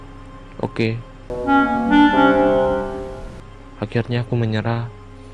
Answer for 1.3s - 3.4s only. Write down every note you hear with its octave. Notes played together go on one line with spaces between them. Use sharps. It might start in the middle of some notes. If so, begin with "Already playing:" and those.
Already playing: B2
C#4
A#3
G3
D4
C3 C#4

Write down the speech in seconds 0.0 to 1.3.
Oke, okay.